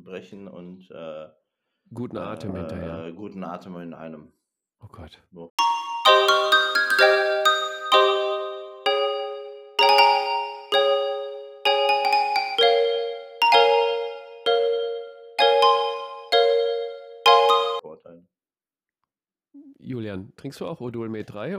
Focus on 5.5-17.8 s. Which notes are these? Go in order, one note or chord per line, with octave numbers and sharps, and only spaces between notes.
A#5 C#6
G4 C5 D#5 G5 C6 D#6
C#6 F6
D#6 G6
F6 G#6
G6
G4 C5 D#5 G5 F6 G#6
D#6 G6
G4 C5 D#5 G5 C6 D#6
G#4 C#5 G5
G#4 C#5 G5 A#5
G#5
G5 A#5
G#4 C#5 G5
G#4 C#5 G5 G#5
G#5
G5
G#5
G5
A#4 C#5 F5
A#5
A#4 C#5 F5 G#5
A#4 C#5 F5
A#4 C#5 F5 G#5
G#5 C6
A#4 C#5 F5
A#4 C#5 F5 G#5 C6
C6 D#6